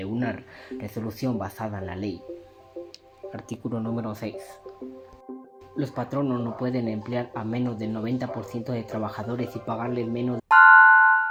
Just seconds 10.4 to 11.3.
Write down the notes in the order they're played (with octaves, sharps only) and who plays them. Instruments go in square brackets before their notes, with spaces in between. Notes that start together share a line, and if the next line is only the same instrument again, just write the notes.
[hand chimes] A5 C6 F6 F#6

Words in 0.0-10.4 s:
una resolución basada en la ley Artículo número 6. Los patronos no pueden emplear a menos del 90% de trabajadores y pagarles menos